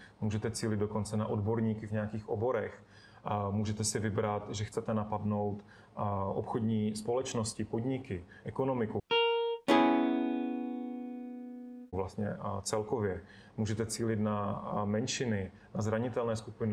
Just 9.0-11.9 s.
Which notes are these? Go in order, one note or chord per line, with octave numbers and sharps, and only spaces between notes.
A#4
B3 C#4 E4 G#4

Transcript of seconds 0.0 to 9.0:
můžete cílit dokonce na odborníky v nějakých oborech, a můžete si vybrat, že chcete napadnout obchodní společnosti, podniky, ekonomiku